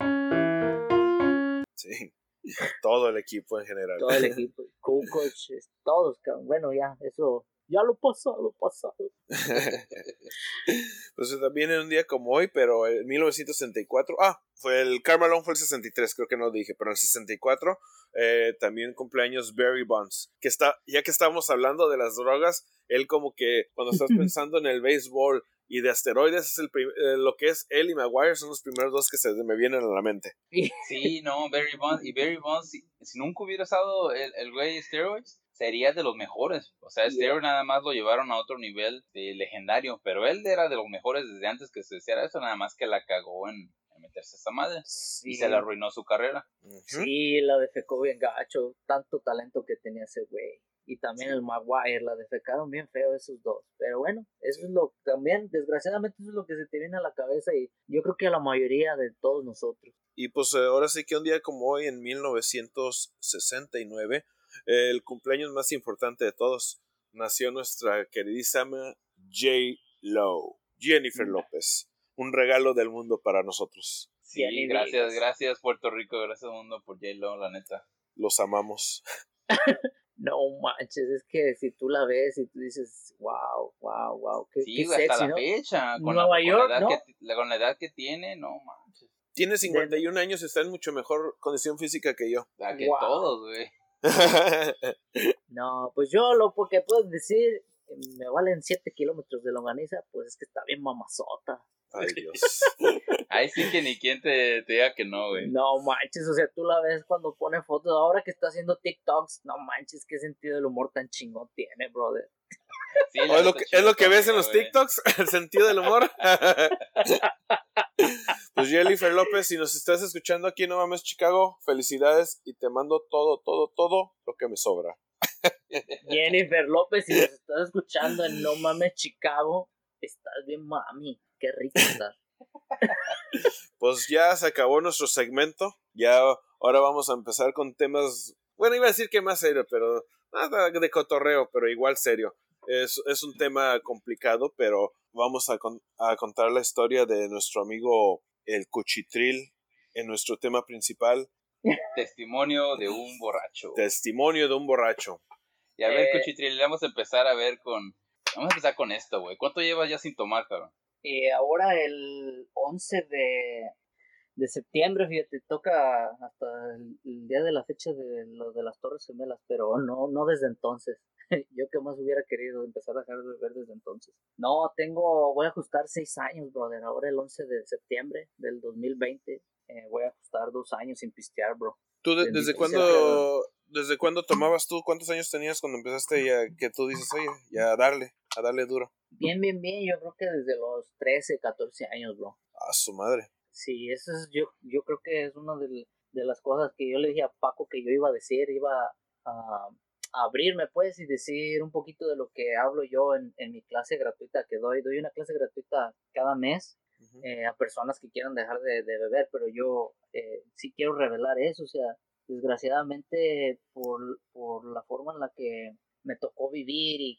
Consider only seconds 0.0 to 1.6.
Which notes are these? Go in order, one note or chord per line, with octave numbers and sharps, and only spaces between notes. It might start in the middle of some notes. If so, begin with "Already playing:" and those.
C#4
E3
A#3
F4
C#4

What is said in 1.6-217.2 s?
sí. Todo el equipo en general. Todo el equipo, Kukoc, todos, bueno, ya, eso, ya lo pasado, pasado. pues también en un día como hoy, pero en 1964, ah, fue el Carmelón fue el 63, creo que no dije, pero en el 64 eh, también cumpleaños Barry Bonds, que está, ya que estábamos hablando de las drogas, él como que cuando estás pensando en el béisbol y de asteroides, es el eh, lo que es él y Maguire son los primeros dos que se me vienen a la mente. Sí, no, Barry Bonds. Y Barry Bonds, si, si nunca hubiera estado el, el güey Steroids, sería de los mejores. O sea, Steroids nada más lo llevaron a otro nivel de legendario. Pero él era de los mejores desde antes que se hiciera eso, nada más que la cagó en, en meterse a esa madre. Sí, Y se le arruinó su carrera. Sí, la defecó bien gacho, tanto talento que tenía ese güey. Y también el Maguire, la defecaron bien feo esos dos. Pero bueno, eso es lo también, desgraciadamente, eso es lo que se te viene a la cabeza y yo creo que a la mayoría de todos nosotros. Y pues eh, ahora sí que un día como hoy, en 1969, eh, el cumpleaños más importante de todos, nació nuestra queridísima J. Lo, Jennifer Mm. López. Un regalo del mundo para nosotros. Sí, gracias, gracias Puerto Rico, gracias mundo por J-Lo, la neta. Los amamos. No manches, es que si tú la ves y tú dices, wow, wow, wow, qué, Sí, qué hasta sexy, la ¿no? fecha. Con Nueva la, con York, la edad ¿no? que, la- con la edad que tiene, no manches. Tiene 51 años y está en mucho mejor condición física que yo. La que Wow. todos, güey. No, pues yo lo que puedo decir, me valen 7 kilómetros de longaniza, pues es que está bien mamazota. Ay, Dios. Ahí sí que ni quien te, te diga que no, güey. No manches, o sea, tú la ves cuando pone fotos, ahora que está haciendo TikToks, no manches, qué sentido del humor tan chingón tiene, brother. Sí, ¿O la es, lo que, es lo que ves en los. TikToks? ¿El sentido del humor? pues Jennifer López, si nos estás escuchando aquí en No Mames Chicago, felicidades y te mando todo, todo, todo lo que me sobra. Jennifer López, si nos estás escuchando en No Mames Chicago, estás bien mami, qué rico estás. Pues ya se acabó nuestro segmento. Ya ahora vamos a empezar con temas. Bueno, iba a decir que más serio, pero nada de cotorreo, pero igual serio. Es, es un tema complicado, pero vamos a, con- a contar la historia de nuestro amigo el Cuchitril en nuestro tema principal, Testimonio de un borracho. Testimonio de un borracho. Y a ver, Eh. Cuchitril, vamos a empezar a ver con. Vamos a empezar con esto, güey. ¿Cuánto llevas ya sin tomar, cabrón? Eh, ahora el 11 de, de septiembre, fíjate, toca hasta el, el día de la fecha de lo de las Torres Gemelas, pero no, no desde entonces. Yo que más hubiera querido empezar a dejar de beber desde entonces. No, tengo, voy a ajustar seis años, brother. Ahora el 11 de septiembre del 2020 eh, voy a ajustar dos años sin pistear, bro. ¿Tú de- desde cuándo, desde cuándo tomabas tú? ¿Cuántos años tenías cuando empezaste ya que tú dices, oye, ya a darle, a darle duro? Bien, bien, bien. Yo creo que desde los 13, 14 años, bro. A su madre. Sí, eso es, yo, yo creo que es una de, de las cosas que yo le dije a Paco que yo iba a decir, iba a, a abrirme pues y decir un poquito de lo que hablo yo en, en mi clase gratuita que doy. Doy una clase gratuita cada mes eh, a personas que quieran dejar de, de beber, pero yo eh, sí quiero revelar eso, o sea, desgraciadamente por, por la forma en la que me tocó vivir y